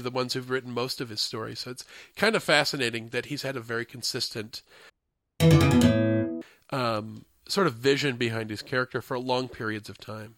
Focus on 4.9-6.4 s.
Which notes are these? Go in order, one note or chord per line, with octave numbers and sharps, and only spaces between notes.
E3
D3
C#3
B2
A2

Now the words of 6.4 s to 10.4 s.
um, sort of vision behind his character for long periods of time.